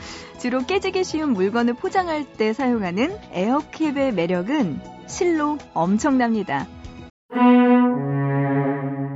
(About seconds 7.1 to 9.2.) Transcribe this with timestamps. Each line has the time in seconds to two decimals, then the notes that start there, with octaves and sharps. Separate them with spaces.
7.35 B3
7.92 C#3